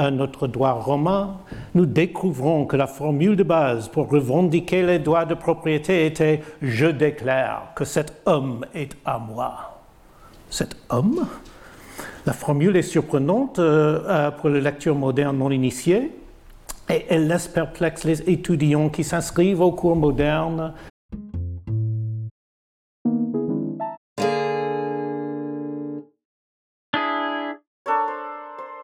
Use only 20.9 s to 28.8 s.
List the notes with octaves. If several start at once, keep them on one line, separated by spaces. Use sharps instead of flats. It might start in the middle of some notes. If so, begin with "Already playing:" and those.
G#3
F2
A2
D#3 A#3 B3 D#4
D3 B3 E4 G#4
D#3 F3 G#3 C4 D4 E4
E5 A5 A#5
D3 A#3 G#4
D4 E4 G#4
D4 A4 A#4 C#5
C5
C5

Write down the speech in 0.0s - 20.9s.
notre droit romain, nous découvrons que la formule de base pour revendiquer les droits de propriété était⁇ Je déclare que cet homme est à moi⁇ Cet homme? La formule est surprenante euh, euh, pour les lectures modernes non initiées et elle laisse perplexe les étudiants qui s'inscrivent aux cours modernes,